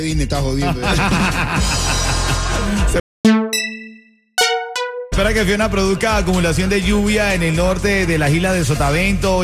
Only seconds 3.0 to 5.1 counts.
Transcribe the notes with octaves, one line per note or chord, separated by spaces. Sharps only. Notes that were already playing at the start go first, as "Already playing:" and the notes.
A3
B6 E7
A#4 F#5
B4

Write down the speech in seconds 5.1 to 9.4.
espera que Fiona produzca acumulación de lluvia en el norte de las islas de Sotavento,